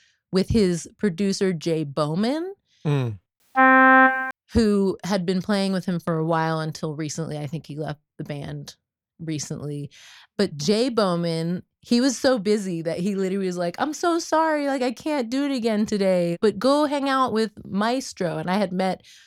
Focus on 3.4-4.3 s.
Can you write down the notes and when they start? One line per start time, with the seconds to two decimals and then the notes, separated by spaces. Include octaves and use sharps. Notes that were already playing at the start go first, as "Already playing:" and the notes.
3.57 C4